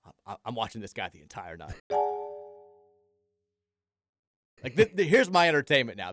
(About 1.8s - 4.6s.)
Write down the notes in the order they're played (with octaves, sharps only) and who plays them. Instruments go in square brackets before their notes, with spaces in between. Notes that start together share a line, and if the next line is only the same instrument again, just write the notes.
[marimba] G#4 D5 F#5 G#5 A5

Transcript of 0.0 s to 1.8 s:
I'm watching this guy the entire night.